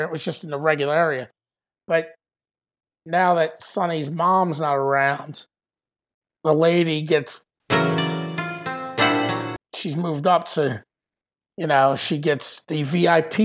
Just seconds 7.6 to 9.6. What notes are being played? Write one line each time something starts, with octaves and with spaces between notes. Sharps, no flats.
C#3 E3 F#3 A#4
D5
F4
C4
A#2 G3 D4 E4 C5 F#5
F#3